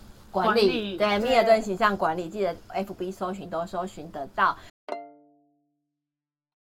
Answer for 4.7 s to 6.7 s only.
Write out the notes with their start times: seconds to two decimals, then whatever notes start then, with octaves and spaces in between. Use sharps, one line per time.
4.89 D3 F5